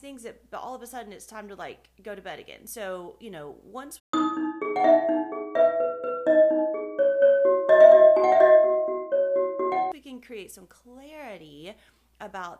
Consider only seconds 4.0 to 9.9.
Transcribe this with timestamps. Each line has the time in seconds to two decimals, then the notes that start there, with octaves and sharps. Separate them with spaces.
4.13 D#4 D#6
4.37 D#4
4.62 G#4
4.76 F#5
4.84 D#4 E5
5.09 D#4
5.32 G#4
5.55 B4 E5
5.80 B4
6.04 B4
6.27 D#4 D#5
6.51 D#4
6.74 G#4
6.99 C#5
7.22 C#5
7.45 F#4
7.69 F#4 D#5
7.81 E5
7.92 F#4 D#5
8.16 F#4 G#5
8.24 F#5
8.32 E5
8.40 F#4 D#5
8.64 F#4
8.88 F#4
9.12 C#5
9.36 F#4
9.59 F#4
9.72 F#5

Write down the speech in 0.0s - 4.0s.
things that but all of a sudden it's time to like go to bed again so you know once